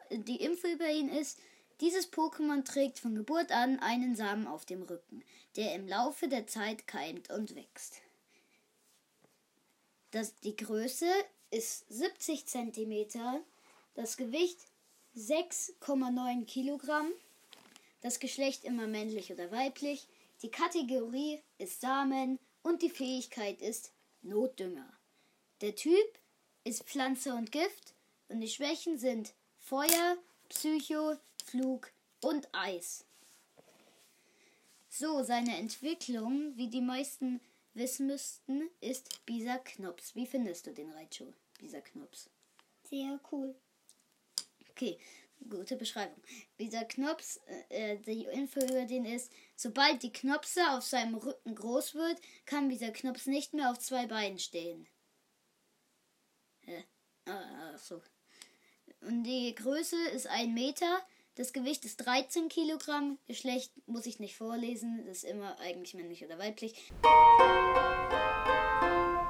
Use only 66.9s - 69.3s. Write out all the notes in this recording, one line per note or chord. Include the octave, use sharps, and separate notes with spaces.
A#4 D#5 A#5 C#6
F#4 C5 F5
F#4 C5 F5
A4 C5 D#5
A4 C5 D#5
F4 C5 F5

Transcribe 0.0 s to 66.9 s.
die Info über ihn ist, dieses Pokémon trägt von Geburt an einen Samen auf dem Rücken, der im Laufe der Zeit keimt und wächst. Das, die Größe ist 70 cm, das Gewicht 6,9 Kilogramm, das Geschlecht immer männlich oder weiblich, die Kategorie ist Samen und die Fähigkeit ist Notdünger. Der Typ ist Pflanze und Gift und die Schwächen sind Feuer, Psycho, Flug und Eis. So, seine Entwicklung, wie die meisten wissen müssten, ist Bisa Knops. Wie findest du den Raichu, Bisa Knops? Sehr cool. Okay, gute Beschreibung. Dieser Knops, äh, die Info über den ist, sobald die Knopse auf seinem Rücken groß wird, kann dieser Knops nicht mehr auf zwei Beinen stehen. Hä? Ah, ach so. Und die Größe ist ein Meter, das Gewicht ist 13 Kilogramm, Geschlecht muss ich nicht vorlesen, das ist immer eigentlich männlich oder weiblich.